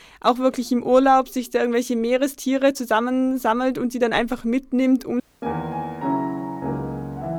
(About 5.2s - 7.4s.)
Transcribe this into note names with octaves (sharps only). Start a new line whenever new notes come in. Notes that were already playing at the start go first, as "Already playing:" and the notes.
E2 D#3 A#3 G#5
G#5
C#3 F#3 C#4 E4 A#5
A#5
C#2 C#3 F#3 A#3 D#4 G#5
F#5
E3 E5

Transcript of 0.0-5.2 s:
auch wirklich im Urlaub sich da irgendwelche Meerestiere zusammensammelt und sie dann einfach mitnimmt, um